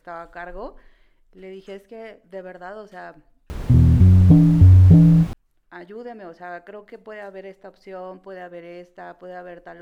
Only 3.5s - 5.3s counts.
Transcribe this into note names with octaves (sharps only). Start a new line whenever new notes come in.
E2 B2
F#2
E3 D4
F#2
E3 D4